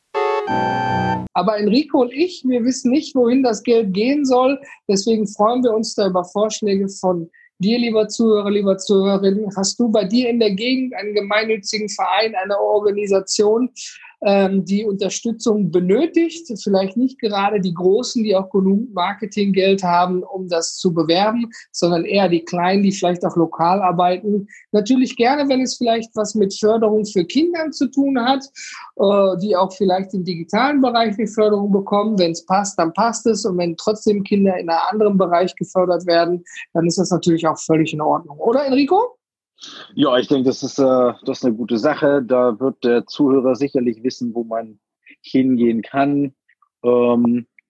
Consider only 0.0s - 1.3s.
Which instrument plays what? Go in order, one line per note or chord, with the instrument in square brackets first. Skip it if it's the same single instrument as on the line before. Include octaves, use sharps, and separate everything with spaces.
[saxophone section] F#4 G#4 [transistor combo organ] A4 C#5
[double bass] B1 C#4 [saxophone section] G#2 B2 [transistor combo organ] G5 [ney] A5
[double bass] B1 F#2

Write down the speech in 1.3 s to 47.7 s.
Aber Enrico und ich, wir wissen nicht, wohin das Geld gehen soll. Deswegen freuen wir uns da über Vorschläge von dir, lieber Zuhörer, lieber Zuhörerin. Hast du bei dir in der Gegend einen gemeinnützigen Verein, eine Organisation, die Unterstützung benötigt. Vielleicht nicht gerade die Großen, die auch genug Marketinggeld haben, um das zu bewerben, sondern eher die Kleinen, die vielleicht auch lokal arbeiten. Natürlich gerne, wenn es vielleicht was mit Förderung für Kinder zu tun hat, äh, die auch vielleicht im digitalen Bereich die Förderung bekommen. Wenn es passt, dann passt es. Und wenn trotzdem Kinder in einem anderen Bereich gefördert werden, dann ist das natürlich auch völlig in Ordnung. Oder Enrico? Ja, ich denke, das ist, äh, das ist eine gute Sache. Da wird der Zuhörer sicherlich wissen, wo man hingehen kann. Ähm,